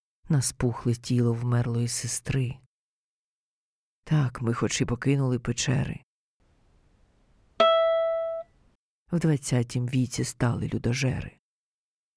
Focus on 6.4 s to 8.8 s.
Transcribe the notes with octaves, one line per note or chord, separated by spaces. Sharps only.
E5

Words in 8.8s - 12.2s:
в двадцятім віці стали людожери.